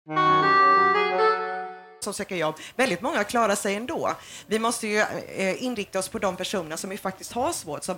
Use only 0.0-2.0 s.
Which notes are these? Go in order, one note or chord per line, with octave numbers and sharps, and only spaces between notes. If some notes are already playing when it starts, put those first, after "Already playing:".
D#3
F#4
F#2
F#2 G4
F#3
F#3
F#3 G#4
F#3
A4
F#3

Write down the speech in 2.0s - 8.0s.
som söker jobb, väldigt många klarar sig ändå. Vi måste ju eh, inrikta oss på de personer som vi faktiskt har svårt, som